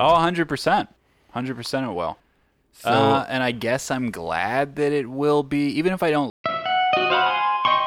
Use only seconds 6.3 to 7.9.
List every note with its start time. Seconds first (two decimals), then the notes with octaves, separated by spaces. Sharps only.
6.46 E5
6.66 F#5
6.93 F#4 D#5
7.10 C5 F5 F#5 B5
7.26 G#5 C6
7.65 D#5 G5 C6 C#6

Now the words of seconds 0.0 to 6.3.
Oh, 100%. 100% it will. So- uh, and I guess I'm glad that it will be, even if I don't